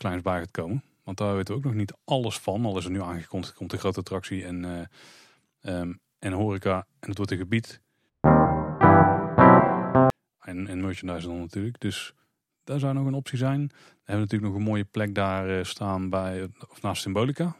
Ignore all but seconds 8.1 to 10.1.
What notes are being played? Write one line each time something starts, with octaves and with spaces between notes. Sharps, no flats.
D#2 D#3 G3 C4
G2 E3 B3 E4 G4
B2 F#3 C4 E4 G4
C3